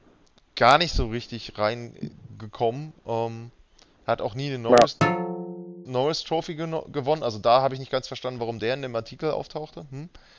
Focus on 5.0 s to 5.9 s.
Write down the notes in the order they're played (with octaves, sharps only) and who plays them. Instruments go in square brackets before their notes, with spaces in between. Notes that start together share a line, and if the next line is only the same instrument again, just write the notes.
[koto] F3 F#3 F4 A4